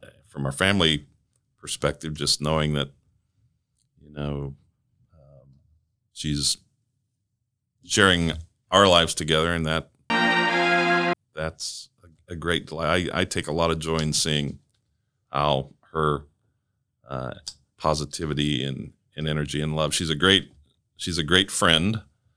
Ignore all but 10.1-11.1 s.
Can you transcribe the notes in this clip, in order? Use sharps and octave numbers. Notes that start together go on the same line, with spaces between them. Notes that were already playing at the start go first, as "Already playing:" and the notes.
Already playing: F3 A#3 D4 G5 A#5
F3 C4 F5 G#5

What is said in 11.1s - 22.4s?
that's a, a great delight. I, take a lot of joy in seeing how her uh, positivity and, and energy and love. She's a great she's a great friend.